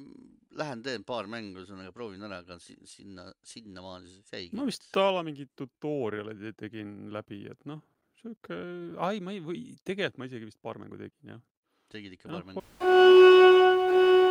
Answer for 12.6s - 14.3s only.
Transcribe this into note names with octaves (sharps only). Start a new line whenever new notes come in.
F#4
F#4